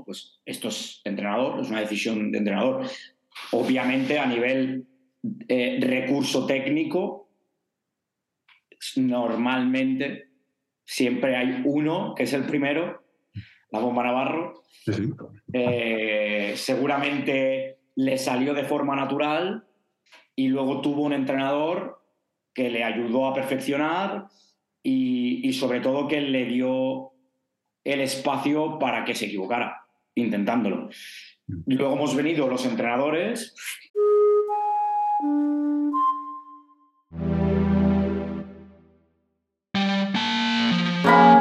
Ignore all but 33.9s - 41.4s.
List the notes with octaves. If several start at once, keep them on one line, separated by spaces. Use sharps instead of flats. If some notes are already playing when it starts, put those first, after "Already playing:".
G#4
G#5
D4
C6
E2 G3
G3
A#3 A5
F3
C#3 A#3 B5